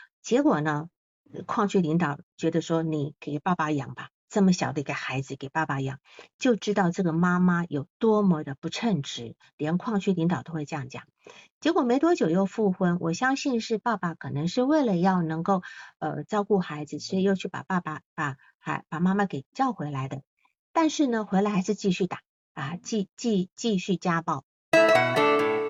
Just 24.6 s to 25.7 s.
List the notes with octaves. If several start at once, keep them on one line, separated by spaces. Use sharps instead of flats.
A3 E4 E5
E5
B2 F#5
A3 D4 A4
A2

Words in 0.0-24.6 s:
结果呢？矿区领导觉得说你给爸爸养吧，这么小的一个孩子给爸爸养，就知道这个妈妈有多么的不称职，连矿区领导都会这样讲。结果没多久又复婚，我相信是爸爸可能是为了要能够呃照顾孩子，所以又去把爸爸把孩把妈妈给叫回来的。但是呢，回来还是继续打啊，继继继续家暴。